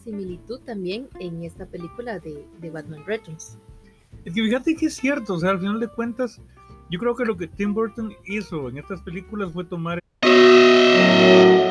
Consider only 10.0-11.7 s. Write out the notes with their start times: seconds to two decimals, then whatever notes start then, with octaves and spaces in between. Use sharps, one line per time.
10.23 B3 F#4 C#5 D#5 E5
10.92 F#2 A2 F#3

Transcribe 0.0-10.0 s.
similitud también en esta película de, de Batman Returns. Es que fíjate que es cierto, o sea, al final de cuentas, yo creo que lo que Tim Burton hizo en estas películas fue tomar